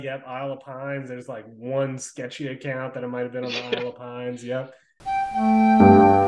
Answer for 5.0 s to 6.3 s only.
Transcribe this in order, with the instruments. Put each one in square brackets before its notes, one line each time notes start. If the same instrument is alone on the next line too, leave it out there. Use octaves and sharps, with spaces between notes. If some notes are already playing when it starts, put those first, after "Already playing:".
[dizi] G5
[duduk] A3 [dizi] G5
[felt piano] G2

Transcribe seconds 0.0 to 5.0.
Yep, Isle of Pines. There's like one sketchy account that it might have been on the Isle of Pines. Yep.